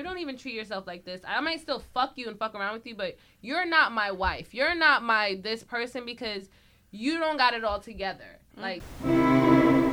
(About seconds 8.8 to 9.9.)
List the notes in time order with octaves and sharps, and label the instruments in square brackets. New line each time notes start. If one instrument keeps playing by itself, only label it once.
[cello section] C3 D#3 E4